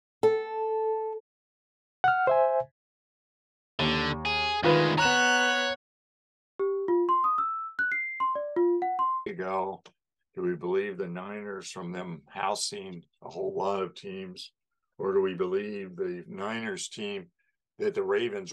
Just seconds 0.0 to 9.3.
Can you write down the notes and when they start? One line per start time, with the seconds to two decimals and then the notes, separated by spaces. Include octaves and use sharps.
0.23 A4
2.04 F#5 F6
2.27 C5 E5 G#5
3.79 D#2 D3
4.26 G#4
4.63 D2 D#3 G#3 F4 B4
4.98 B3 C#5 A#5 F#6 E7
6.59 G4
6.88 F4
7.09 C6
7.24 D#6
7.38 E6
7.79 F#6
7.92 C7
8.20 C6
8.35 D5
8.56 F4
8.82 F#5
8.99 C6